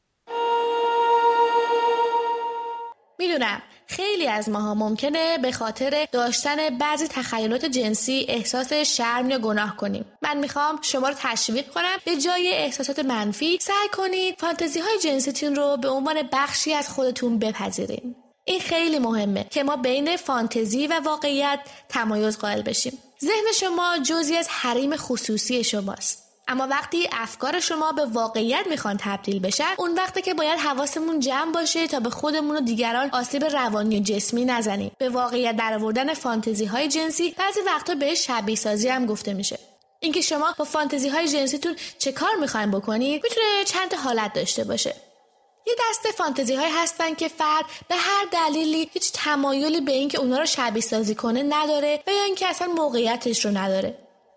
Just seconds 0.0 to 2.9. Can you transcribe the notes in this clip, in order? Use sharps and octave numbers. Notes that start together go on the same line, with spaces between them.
A#4 A#5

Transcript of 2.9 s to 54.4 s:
می‌دونم. خیلی از ماها ممکنه به خاطر داشتن بعضی تخیلات جنسی احساس شرم یا گناه کنیم. من می‌خوام شما رو تشویق کنم به جای احساسات منفی سعی کنید فانتزی های جنسیتون رو به عنوان بخشی از خودتون بپذیرین این خیلی مهمه که ما بین فانتزی و واقعیت تمایز قائل بشیم. ذهن شما جزی از حریم خصوصی شماست. اما وقتی افکار شما به واقعیت می‌خوان تبدیل بشن اون وقتی که باید حواسمون جمع باشه تا به خودمون و دیگران آسیب روانی و جسمی نزنیم. به واقعیت درآوردن فانتزی های جنسی بعضی وقتا بهش شبیه سازی هم گفته میشه. اینکه شما با فانتزی های جنسیتون چه کار می‌خواین بکنید می‌تونه چند حالت داشته باشه. یه دسته فانتزی های هستن که فرد به هر دلیلی هیچ تمایلی به اینکه اونا رو شبیه سازی کنه نداره و یا اینکه اصلا موقعیتش رو نداره.